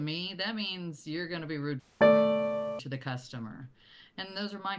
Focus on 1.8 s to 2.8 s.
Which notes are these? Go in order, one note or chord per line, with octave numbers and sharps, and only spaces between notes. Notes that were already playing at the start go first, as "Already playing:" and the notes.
A3 D5